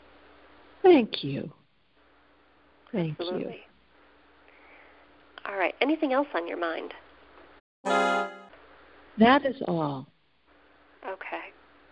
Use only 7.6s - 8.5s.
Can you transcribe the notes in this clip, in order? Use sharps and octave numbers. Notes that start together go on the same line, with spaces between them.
G3 C4 F4 G#4